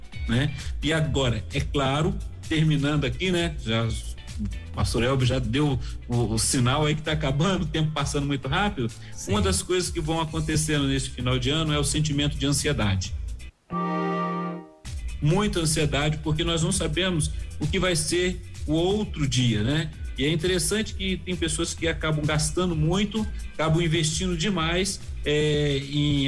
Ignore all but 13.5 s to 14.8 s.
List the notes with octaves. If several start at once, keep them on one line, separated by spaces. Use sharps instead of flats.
F3 D#4 G4 A#4 D6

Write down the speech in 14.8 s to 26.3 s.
Muita ansiedade, porque nós não sabemos o que vai ser o outro dia, né? E é interessante que tem pessoas que acabam gastando muito, acabam investindo demais é, em